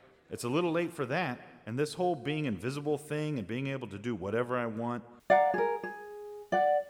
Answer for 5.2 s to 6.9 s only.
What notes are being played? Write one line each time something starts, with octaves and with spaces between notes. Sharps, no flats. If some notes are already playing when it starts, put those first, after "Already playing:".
D5 F5 F#5 A#5
G#4 A#4
G#4
D5 F#5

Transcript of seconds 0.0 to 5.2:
It's a little late for that, and this whole being invisible thing and being able to do whatever I want,